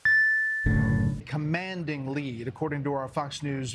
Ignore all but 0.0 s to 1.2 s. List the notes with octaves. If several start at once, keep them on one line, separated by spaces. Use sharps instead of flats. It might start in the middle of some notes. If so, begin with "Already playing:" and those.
A6
F#1 A2 D3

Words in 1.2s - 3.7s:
commanding lead, according to our Fox News